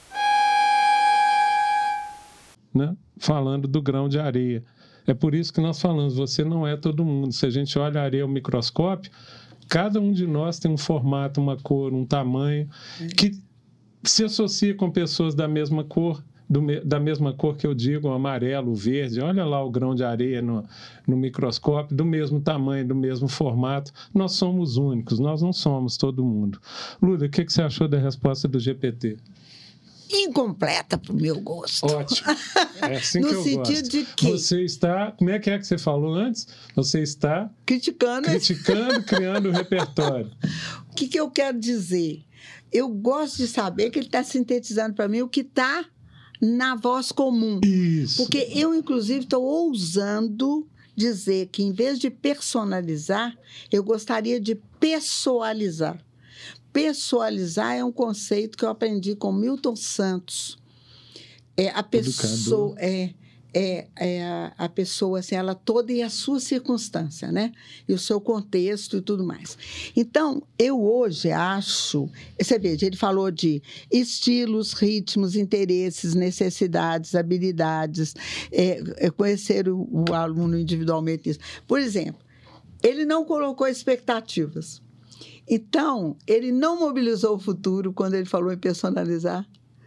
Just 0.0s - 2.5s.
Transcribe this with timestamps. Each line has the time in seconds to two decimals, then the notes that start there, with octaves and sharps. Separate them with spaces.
0.16 G5 G#5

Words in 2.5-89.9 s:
né? falando do grão de areia. É por isso que nós falamos, você não é todo mundo. Se a gente olha a areia ao microscópio, cada um de nós tem um formato, uma cor, um tamanho, que se associa com pessoas da mesma cor, do, da mesma cor que eu digo, o amarelo, o verde. Olha lá o grão de areia no, no microscópio, do mesmo tamanho, do mesmo formato. Nós somos únicos, nós não somos todo mundo. Lula, o que, que você achou da resposta do GPT? incompleta para o meu gosto. Ótimo. É assim no que eu sentido gosto. de que você está, como é que é que você falou antes? Você está criticando, criticando, criando o repertório. O que, que eu quero dizer? Eu gosto de saber que ele está sintetizando para mim o que está na voz comum. Isso. Porque eu, inclusive, estou ousando dizer que, em vez de personalizar, eu gostaria de pessoalizar. Pessoalizar é um conceito que eu aprendi com Milton Santos. É a pessoa. É, é, é a, pessoa, assim, ela toda e a sua circunstância, né? E o seu contexto e tudo mais. Então, eu hoje acho. Você veja, ele falou de estilos, ritmos, interesses, necessidades, habilidades, é, é conhecer o, o aluno individualmente. Por exemplo, ele não colocou expectativas. Então, ele não mobilizou o futuro quando ele falou em personalizar.